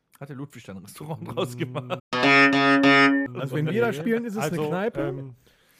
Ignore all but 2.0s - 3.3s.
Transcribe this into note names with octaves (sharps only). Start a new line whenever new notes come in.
B2
C#3
C#3
C#3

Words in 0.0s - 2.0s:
Hat der Ludwig da ein Restaurant draus gemacht?